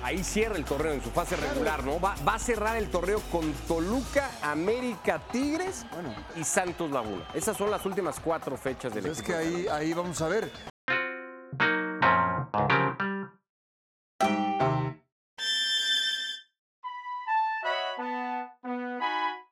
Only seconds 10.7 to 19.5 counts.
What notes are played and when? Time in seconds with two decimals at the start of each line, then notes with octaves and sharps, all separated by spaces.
10.88 C4 F4 F#4
11.60 F#3 A#3 D#4 F#4
12.02 F#2 A#2 F3 F#3 C4 C#4
12.54 C#2 G#2
12.70 C#3 F3 F#3 C4 G4 A#4
13.00 G3
14.20 G#2 G3 G4 E5 G5
14.59 D#2 C3 E5
15.40 G6 A6
16.84 B5
17.27 A5
17.63 F#4 C#5 D#5 E5 F#5 B5
17.98 B3 A5
18.64 B3
19.00 D#4 F#4 G#5 B5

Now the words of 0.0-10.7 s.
Ahí cierra el torneo en su fase regular, ¿no? Va, a cerrar el torneo con Toluca, América, Tigres y Santos Laguna. Esas son las últimas cuatro fechas del pues Es que ahí, ahí vamos a ver.